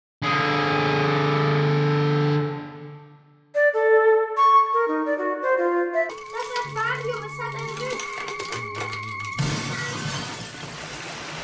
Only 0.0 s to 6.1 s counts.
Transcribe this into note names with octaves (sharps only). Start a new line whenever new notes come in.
D3 G#4
D5
A4
C#6
A#4
D#4
D5
F#4
C5
F4
E5